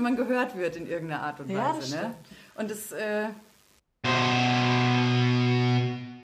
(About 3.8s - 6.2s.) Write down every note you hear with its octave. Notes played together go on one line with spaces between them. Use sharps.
B2 C5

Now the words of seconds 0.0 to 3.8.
man gehört wird in irgendeiner Art und Weise. Ja, das ne? Und das äh,